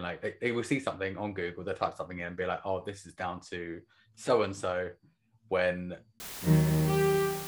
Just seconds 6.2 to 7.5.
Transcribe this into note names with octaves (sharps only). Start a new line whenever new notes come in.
D#2 D#3 F#3
G4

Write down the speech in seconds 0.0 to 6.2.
like they, they will see something on Google, they type something in and be like, oh, this is down to so and so, when